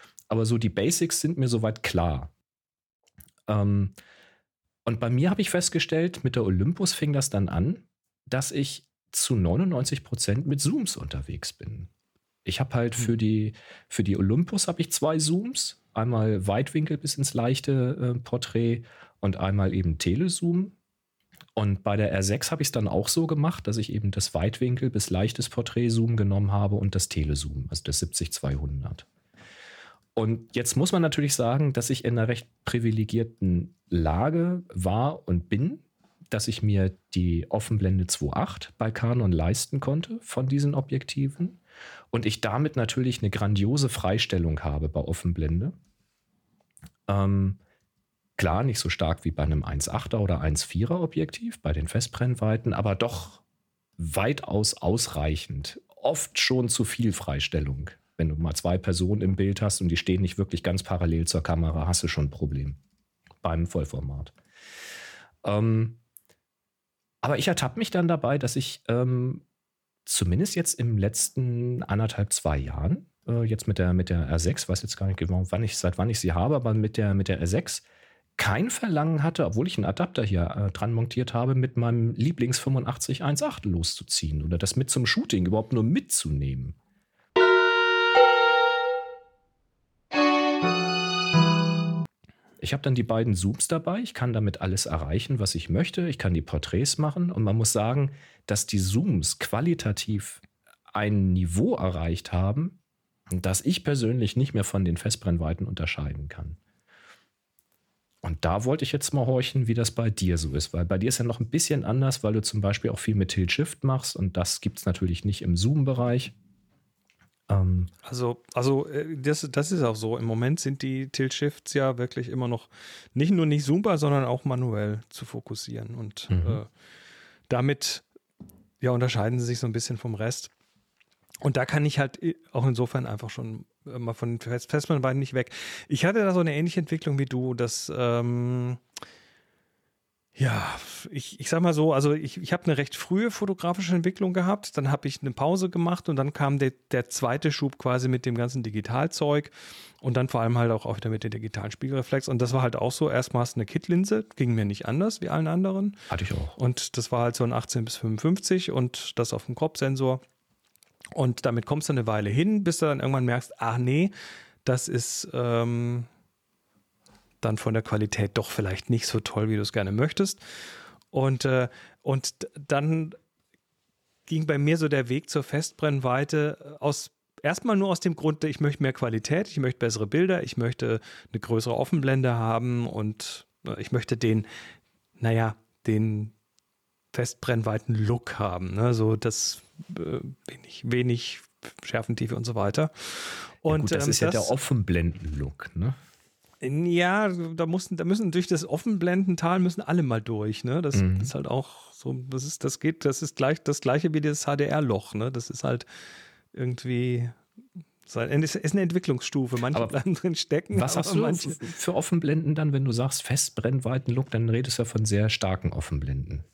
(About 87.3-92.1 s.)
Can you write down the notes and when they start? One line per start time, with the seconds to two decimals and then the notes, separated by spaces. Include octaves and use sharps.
87.36 F#4 A#4 F#6
88.15 B4 G5
90.13 D4 F#4 G#5 D#6
90.62 F3 F#4 A4 D#6 F#6
91.33 E3 G3